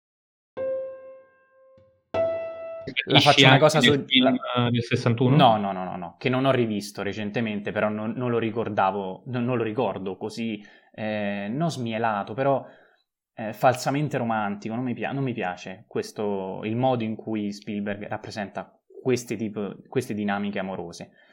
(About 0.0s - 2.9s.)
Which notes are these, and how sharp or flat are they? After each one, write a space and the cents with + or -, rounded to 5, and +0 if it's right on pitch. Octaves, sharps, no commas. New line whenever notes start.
C5 +15
E5 -5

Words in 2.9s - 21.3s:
la faccio una cosa su, film la... del 61? No, no, no, no, no, che non ho rivisto recentemente, però non, non lo ricordavo, non, non, lo ricordo così, eh, non smielato, però eh, falsamente romantico, non mi, pia- non mi piace questo, il modo in cui Spielberg rappresenta queste, tipo, queste dinamiche amorose.